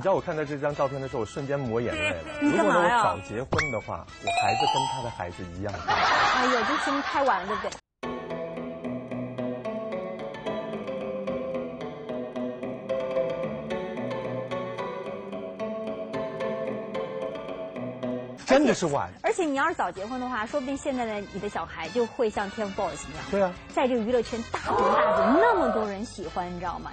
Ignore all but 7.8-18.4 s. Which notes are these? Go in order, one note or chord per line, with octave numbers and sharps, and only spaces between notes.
E2 F#4 A4
E3
E2
B1
B1
B2
A3
F#3
D3
A4
A1 E4 G4
G2
C4
G2
E2 C4
E2
D3
B2
B2
C2
C3 C4
D4
C4
E3
D4
D2
F#3 F#4 A4
B1
A4 C5
B1
F#3 F#4 A4
F#3 G4 B4
G2
F#2
A3
F#2
C3 A4 C5
A3 A4 C5
C2
D3 A4 C5
F#2
D4
F#2
B1
B2